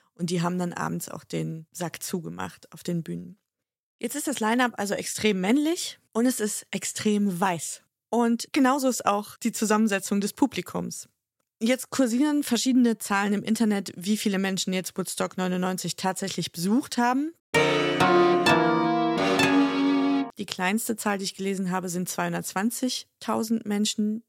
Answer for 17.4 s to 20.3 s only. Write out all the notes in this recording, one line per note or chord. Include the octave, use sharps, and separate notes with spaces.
F2 D3 A4 A#4
F#3 F4 A#4 F#5
E3 A#3 E4 A5
F#2 G3 F#4
C#4 G#4 A5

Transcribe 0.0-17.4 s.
Und die haben dann abends auch den Sack zugemacht auf den Bühnen. Jetzt ist das Line-up also extrem männlich und es ist extrem weiß. Und genauso ist auch die Zusammensetzung des Publikums. Jetzt kursieren verschiedene Zahlen im Internet, wie viele Menschen jetzt Woodstock 99 tatsächlich besucht haben.